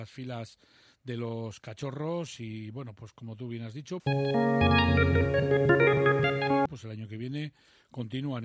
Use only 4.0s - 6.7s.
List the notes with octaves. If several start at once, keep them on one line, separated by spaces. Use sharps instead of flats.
C#3 G#5
G#5
A#3
F2 G#5
G#5
A#5
C#3
A#4
C#3 A#4
C#5
C#3
G#4
C#3 F4
A#4
G#4
C#3
G#4
C#3 F5
G#5
C#4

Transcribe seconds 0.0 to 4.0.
las filas de los cachorros y bueno, pues como tú bien has dicho,